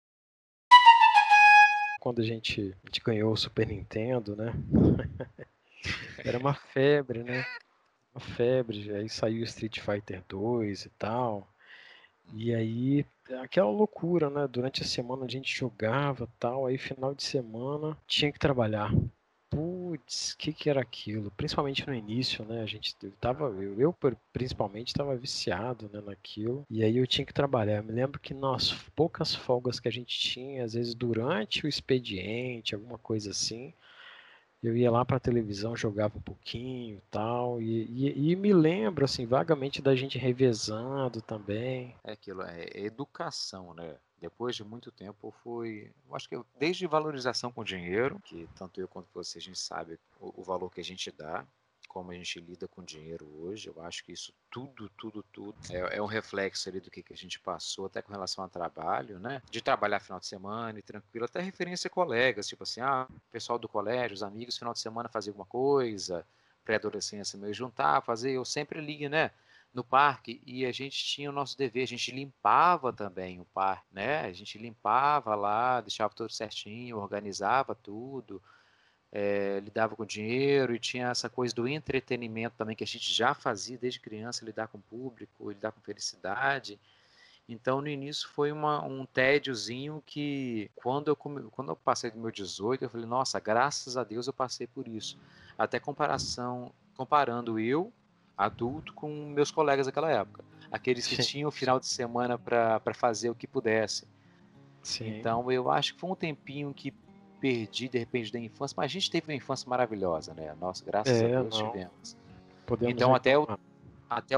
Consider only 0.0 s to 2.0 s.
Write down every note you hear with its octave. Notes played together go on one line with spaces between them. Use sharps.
B5
A#5
A5
G#5
G#5